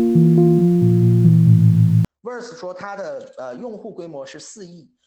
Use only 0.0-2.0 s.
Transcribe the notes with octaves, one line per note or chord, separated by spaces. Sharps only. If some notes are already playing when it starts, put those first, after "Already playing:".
Already playing: A#3 F4
E3
F4
F3
A#2
A#2
E3
A2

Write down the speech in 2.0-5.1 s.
Verse 说它的呃用户规模是四亿，